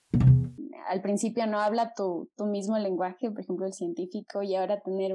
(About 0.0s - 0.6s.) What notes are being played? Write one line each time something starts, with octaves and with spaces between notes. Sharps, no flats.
B2
C3
E2